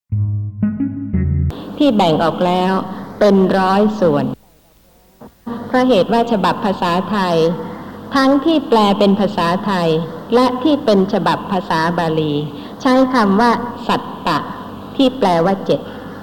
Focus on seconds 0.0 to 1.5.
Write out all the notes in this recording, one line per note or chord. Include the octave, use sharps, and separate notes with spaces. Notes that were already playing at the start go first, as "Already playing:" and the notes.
G#2
G#3
C#4
E2 C#3 F#3